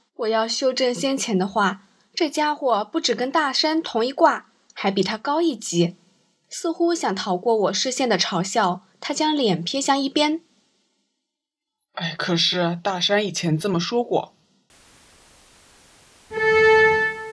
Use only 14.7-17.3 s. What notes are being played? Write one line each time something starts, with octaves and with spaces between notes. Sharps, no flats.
A4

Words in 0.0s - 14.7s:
我要修正先前的话。这家伙不止跟大山同一挂，还比他高一级。似乎想逃过我视线的嘲笑，他将脸偏向一边。哎，可是大山以前这么说过。